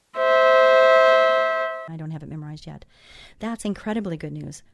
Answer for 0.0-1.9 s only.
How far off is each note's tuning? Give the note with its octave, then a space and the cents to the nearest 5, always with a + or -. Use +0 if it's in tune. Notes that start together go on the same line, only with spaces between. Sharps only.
C5 +0 E5 -25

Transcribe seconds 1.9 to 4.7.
I don't have it memorized yet. That's incredibly good news.